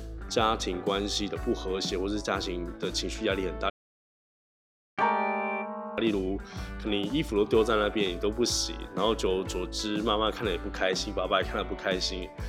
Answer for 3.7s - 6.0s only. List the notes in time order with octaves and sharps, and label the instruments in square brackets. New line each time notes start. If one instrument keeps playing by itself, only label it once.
[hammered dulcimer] G#3 A3 A#4 [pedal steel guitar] G4 D5 [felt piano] A#5 C#6 G6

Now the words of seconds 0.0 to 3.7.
家庭关系的不和谐，或是家庭的情绪压力很大。